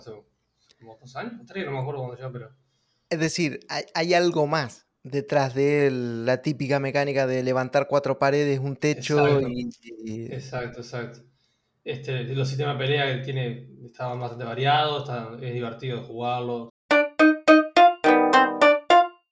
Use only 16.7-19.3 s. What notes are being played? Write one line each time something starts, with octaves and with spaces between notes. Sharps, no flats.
D4 D5
D#4 D#5
D#4 D#5
F4 F5
D#3 G3 B3
C4 C5
D4 D5
F4 F5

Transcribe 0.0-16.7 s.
hace como dos años, tres, no me acuerdo cuándo ya, pero... Es decir, hay, hay algo más detrás de la típica mecánica de levantar cuatro paredes, un techo Exacto. y, y- Exacto, exacto. Este, los sistemas de pelea que tiene estaban bastante variados, está- es divertido jugarlo, o